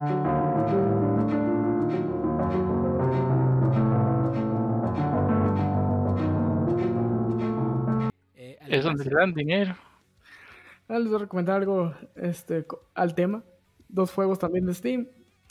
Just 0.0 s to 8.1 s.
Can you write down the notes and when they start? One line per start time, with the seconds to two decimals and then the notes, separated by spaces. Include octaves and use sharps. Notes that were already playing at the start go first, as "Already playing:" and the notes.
Already playing: D3
0.10 F#3
0.25 D#2
0.41 D#2
0.55 A2
0.71 G3
0.86 A1
1.01 D4
1.16 A3
1.32 D4
1.47 A#2
1.63 A#2
1.78 D#3
1.93 F#3
2.08 D#2
2.23 D#2
2.39 F#2
2.54 F#3
2.69 F#1
2.84 C4
2.99 C3
3.15 F#3
3.30 C2
3.46 C2
3.61 A2
3.76 A3
3.91 A1
4.06 A1
4.22 A2
4.36 A3
4.52 A#1
4.68 A#1
4.83 F#2
4.98 D3
5.13 G1
5.29 A3
5.43 G2
5.59 D3
5.74 G1
5.89 G1
6.05 F#2
6.20 D#3
6.36 F#1
6.51 F#1
6.66 A#2
6.81 F#3
6.96 A#1
7.12 A3
7.27 A#2
7.42 A3
7.57 C2
7.73 C2
7.87 A3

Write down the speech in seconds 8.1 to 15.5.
Eh, ¿algo es donde le dan dinero. Ah, les voy a recomendar algo este, al tema. Dos juegos también de Steam.